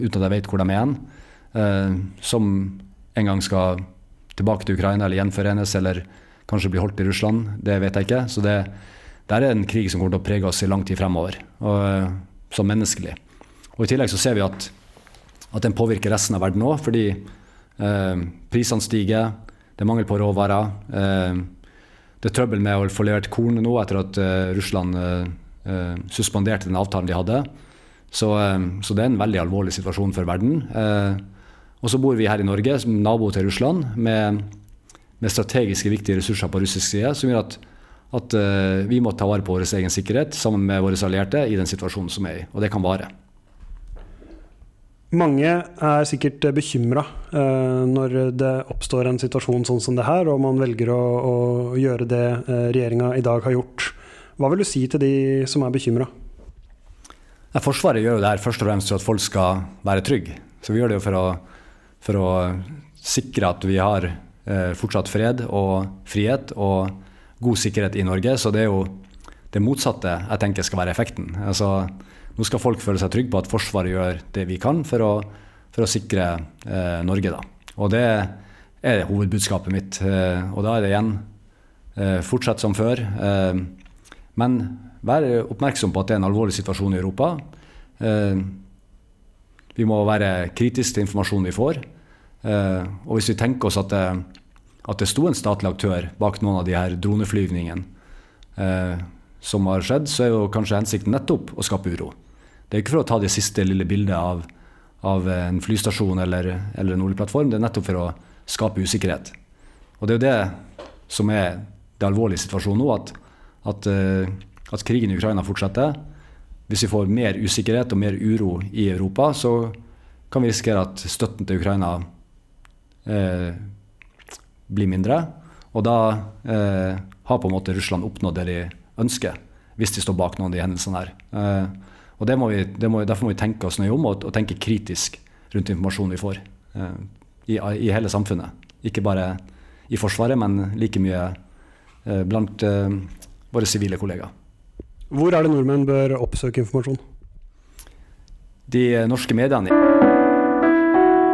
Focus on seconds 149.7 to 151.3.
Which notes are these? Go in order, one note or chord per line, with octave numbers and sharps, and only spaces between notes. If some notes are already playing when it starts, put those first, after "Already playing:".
Already playing: D4 E4
C#4
B3
E4
F#4